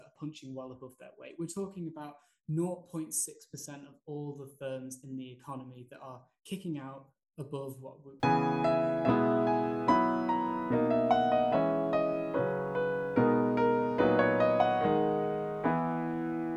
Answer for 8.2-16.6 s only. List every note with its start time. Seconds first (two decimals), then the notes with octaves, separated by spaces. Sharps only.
8.23 C#3 E3 B3 G#5
8.64 E5
9.05 B2 G#3 B3 E4 E5
9.47 G#5
9.87 F#3 B3 E4 B5
10.29 A#5
10.70 B2 A#3 D#4
10.90 E5
11.11 F#5
11.32 D#5
11.52 E3 G#3 C#4 E5
11.93 D#5
12.34 C#3 F#3 C#4 B4
12.75 B4
13.16 B2 G#3 B3 D#4 A#4
13.57 A#4
13.98 A#2 F#3 B3 D#4 B4
14.19 C#5
14.40 D#5
14.60 F#5
14.81 D#3 G#3 D#4
15.64 E3 B3 E4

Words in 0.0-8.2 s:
that are punching well above their weight. We're talking about 0.6% of all the firms in the economy that are kicking out above what we,